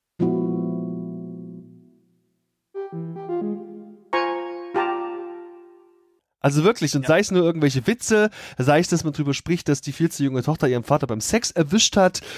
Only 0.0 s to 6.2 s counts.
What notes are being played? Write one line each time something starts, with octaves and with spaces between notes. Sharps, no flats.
A#2 F3 G#3 B3 E4 F#4
G4
E3
G4
F4
G#3
F4 C5 G#5 A#5 C#6
F4 G4 A5 A#5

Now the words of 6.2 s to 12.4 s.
Also wirklich, und ja. sei es nur irgendwelche Witze, sei es, dass man drüber spricht, dass die viel zu junge Tochter ihren Vater beim Sex erwischt hat